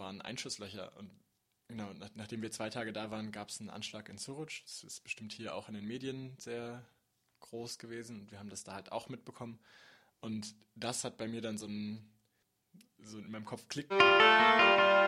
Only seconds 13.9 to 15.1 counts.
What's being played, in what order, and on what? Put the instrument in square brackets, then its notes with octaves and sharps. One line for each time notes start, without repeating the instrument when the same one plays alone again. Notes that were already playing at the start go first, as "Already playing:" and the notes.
Already playing: [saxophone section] G3
[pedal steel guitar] F4
[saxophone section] A3 [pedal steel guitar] A4
[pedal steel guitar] A#3
[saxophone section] G3 [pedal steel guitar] F4
[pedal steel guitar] F4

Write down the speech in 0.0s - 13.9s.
waren Einschusslöcher. Und genau, nach, nachdem wir zwei Tage da waren, gab es einen Anschlag in Suruc. Das ist bestimmt hier auch in den Medien sehr groß gewesen. Und wir haben das da halt auch mitbekommen. Und das hat bei mir dann so ein, so in meinem Kopf Klick